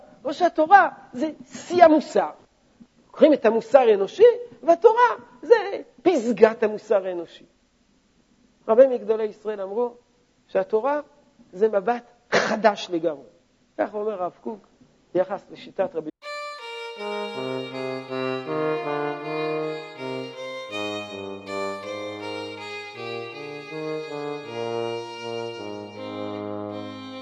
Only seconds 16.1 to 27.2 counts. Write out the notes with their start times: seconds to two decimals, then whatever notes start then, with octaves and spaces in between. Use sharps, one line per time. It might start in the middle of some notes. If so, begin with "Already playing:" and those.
16.23 D5
16.60 A#4
16.98 G#3 A#4
17.35 C3
17.72 C3 G#4
18.09 C3 G4
18.47 D#3 F4
18.85 D3
19.22 D#3 F4
19.60 G#4
19.97 C3 A#4
20.35 C5
20.71 G#2 D#5
21.09 G2
21.46 G2 D5
21.84 G#2 C5
22.21 A#4
22.59 G#4
22.96 A#2 G4
23.33 D3 G#4
23.71 D#3
24.09 D3
24.45 A#2 A#4
25.21 A#2
25.58 G#2
25.96 G#2 C4
26.70 C4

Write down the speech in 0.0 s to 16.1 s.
או שהתורה זה שיא המוסר. לוקחים את המוסר האנושי, והתורה זה פסגת המוסר האנושי. רבים מגדולי ישראל אמרו שהתורה זה מבט חדש לגמרי. כך אומר הרב קוק ביחס לשיטת רבי